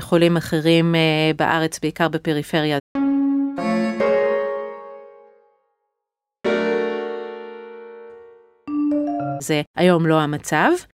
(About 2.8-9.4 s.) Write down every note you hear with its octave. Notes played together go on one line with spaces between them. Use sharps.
C#4
F3 A3 C#5
G#4 A#4 C5 C#5
A3 D4 F#4 A#4
D4
D5
F5
C#3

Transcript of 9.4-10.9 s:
זה היום לא המצב.